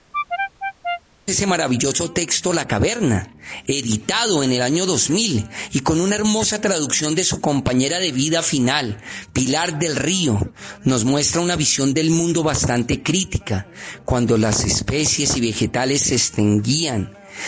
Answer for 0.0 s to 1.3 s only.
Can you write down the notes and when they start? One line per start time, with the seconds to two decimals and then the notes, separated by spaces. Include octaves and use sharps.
0.14 D6
0.31 F5
0.38 G5
0.61 G5
0.85 F5